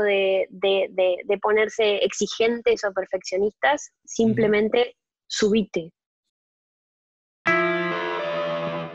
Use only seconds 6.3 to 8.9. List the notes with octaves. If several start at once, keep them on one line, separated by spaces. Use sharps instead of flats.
F3 E4
A4 C5
E2 D5